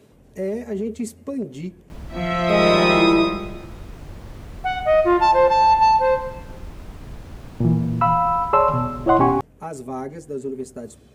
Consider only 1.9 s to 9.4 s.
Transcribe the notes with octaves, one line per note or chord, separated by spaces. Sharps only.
F3 E5
D#3 G3 G#3 D#5 D#6
E4
F#5
D#5
F4
A5
C5
A5
A5
C5
A#2 E3
F5 B5 E6
G#4 C#5 D5 A5 C6 E6
B2
E4 C#5 D#5 F#5 C6
B2 C#4 G4 G#5 C#6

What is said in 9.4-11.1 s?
as vagas das universidades,